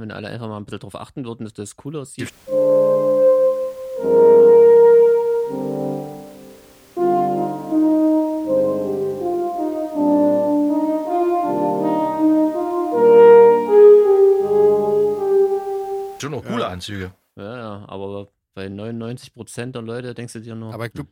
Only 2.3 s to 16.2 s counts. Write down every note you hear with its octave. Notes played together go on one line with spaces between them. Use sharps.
D3 G#3 D4 C5
G2 F3 G#3 C4 A#4
D3 G3 C4
D3 G3 C4 F4
D#4
D#4
G2 D3 G#3 C4 C5
G4
F4
D#4
A#2 G3 C4 D4
D#4
F4
C3 D#3 G3 A#3 D4
D#4
D#4
F4
A#2 G3 A#3 D4 A#4
G#4
G4
G2 D3 G#3 G#4
G#4
G4
G4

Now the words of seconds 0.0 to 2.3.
Wenn alle einfach mal ein bisschen drauf achten würden, dass das cool Gibt aussieht.